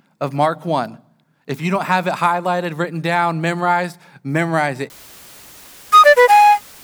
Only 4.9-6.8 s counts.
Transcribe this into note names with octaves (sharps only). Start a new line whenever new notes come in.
D#6
D5
B4
G#5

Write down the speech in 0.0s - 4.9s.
of Mark 1. If you don't have it highlighted, written down, memorized, memorize it.